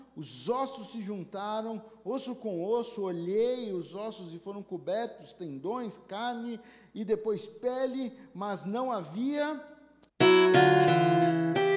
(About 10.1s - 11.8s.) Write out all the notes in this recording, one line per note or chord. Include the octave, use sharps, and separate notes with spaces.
F#3 E4
D3 F4
E3
C#3
E3 G4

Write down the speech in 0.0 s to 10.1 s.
os ossos se juntaram, osso com osso, olhei os ossos e foram cobertos, tendões, carne e depois pele, mas não havia